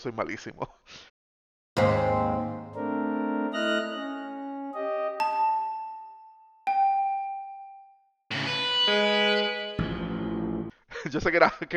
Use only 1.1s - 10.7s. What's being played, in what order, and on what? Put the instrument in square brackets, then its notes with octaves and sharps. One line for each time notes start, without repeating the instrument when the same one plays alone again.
[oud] D#2 G#2 C4
[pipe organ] A3 C4 D4 A#4
A3 E4 D#5 F6 F#6 A#6
C#4
G4 D#5
[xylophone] A5
G5
[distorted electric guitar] A2 C#3
B4
[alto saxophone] G#3
[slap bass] A1 E3 F3